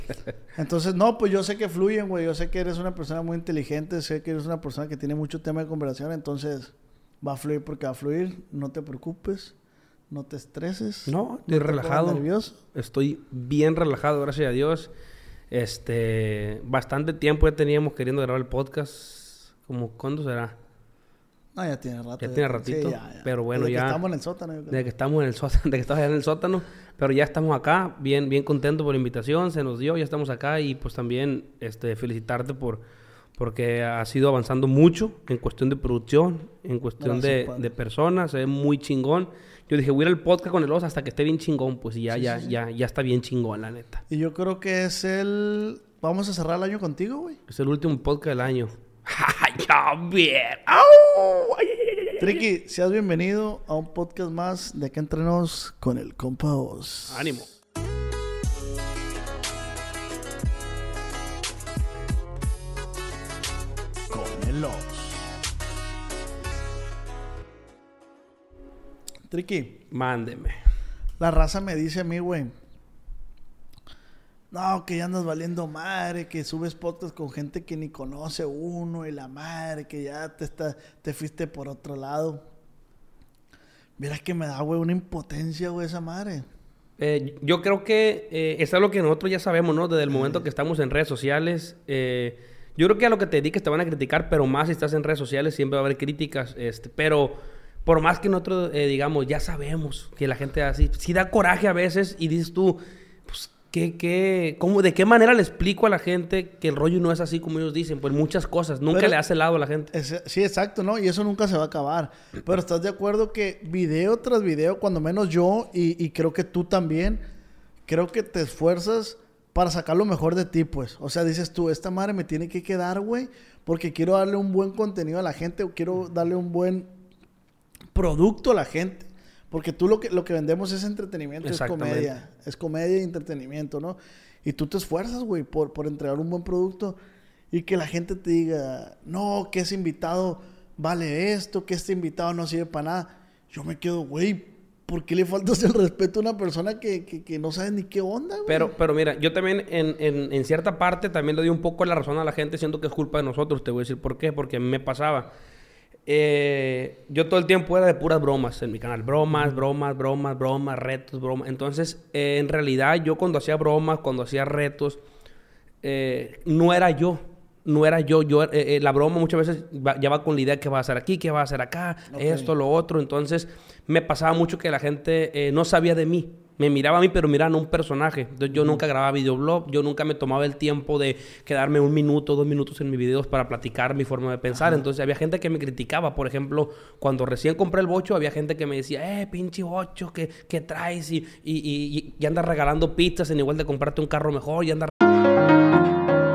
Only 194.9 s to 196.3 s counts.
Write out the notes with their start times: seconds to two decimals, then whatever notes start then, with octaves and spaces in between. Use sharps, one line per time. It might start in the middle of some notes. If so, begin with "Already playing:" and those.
195.01 G#2 F4
195.24 C#4
195.37 D#3
195.49 D#4
195.72 F2 F4
196.08 D#3 C#4